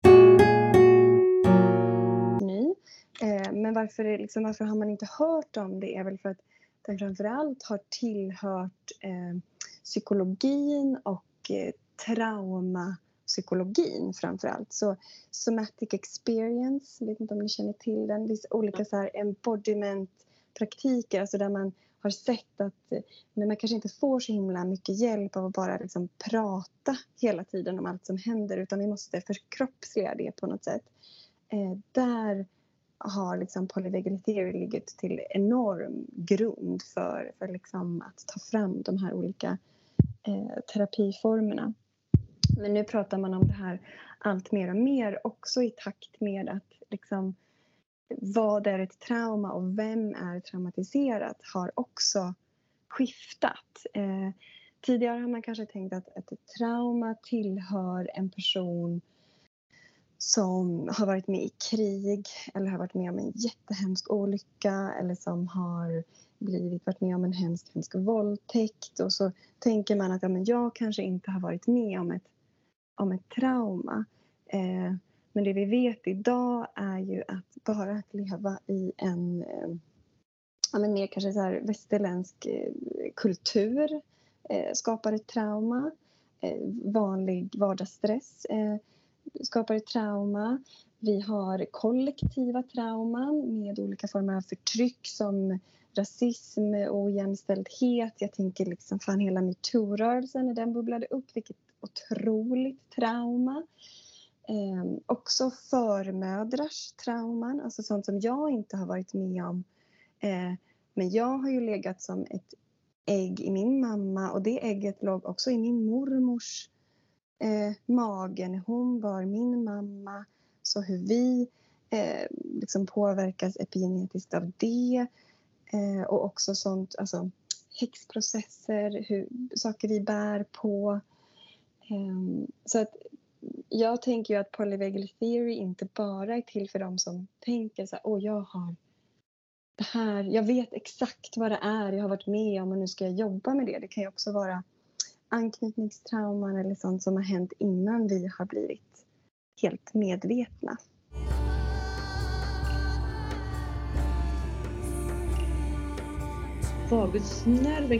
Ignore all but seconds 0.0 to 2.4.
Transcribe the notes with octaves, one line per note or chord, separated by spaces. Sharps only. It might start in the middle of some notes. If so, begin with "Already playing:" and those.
A#2 G#3 F#4
G#4
F#4
A#2 F#3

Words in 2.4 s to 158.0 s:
ny. Eh, men varför, liksom, varför har man inte hört om det är väl för att den framförallt har tillhört eh, psykologin och eh, traumapsykologin framförallt. Så somatic experience, jag vet inte om ni känner till den, vissa olika så här embodiment praktiker, alltså där man har sett att men man kanske inte får så himla mycket hjälp av att bara liksom prata hela tiden om allt som händer utan vi måste förkroppsliga det på något sätt. Eh, där har liksom polyvagal theory ligget till enorm grund för, för liksom att ta fram de här olika eh, terapiformerna. Men nu pratar man om det här allt mer och mer också i takt med att liksom, vad är ett trauma och vem är traumatiserat? har också skiftat. Eh, tidigare har man kanske tänkt att, att ett trauma tillhör en person som har varit med i krig eller har varit med om en jättehemsk olycka eller som har blivit, varit med om en hemsk, hemsk våldtäkt och så tänker man att ja, men jag kanske inte har varit med om ett, om ett trauma. Eh, men det vi vet idag är ju att bara att leva i en eh, ja, men mer kanske så här västerländsk eh, kultur eh, skapar ett trauma. Eh, vanlig vardagsstress eh, skapar ett trauma. Vi har kollektiva trauman med olika former av förtryck som rasism, och ojämställdhet. Jag tänker liksom fan hela metoo-rörelsen när den bubblade upp, vilket otroligt trauma. Eh, också förmödrars trauman, alltså sånt som jag inte har varit med om. Eh, men jag har ju legat som ett ägg i min mamma och det ägget låg också i min mormors eh, mage när hon var min mamma. Så hur vi eh, liksom påverkas epigenetiskt av det. Eh, och också sånt, alltså häxprocesser, hur, saker vi bär på. Eh, så att jag tänker ju att polyvagal theory inte bara är till för dem som tänker så här, åh jag har det här, jag vet exakt vad det är jag har varit med om och nu ska jag jobba med det. Det kan ju också vara anknytningstrauman eller sånt som har hänt innan vi har blivit helt medvetna. Vagusnerven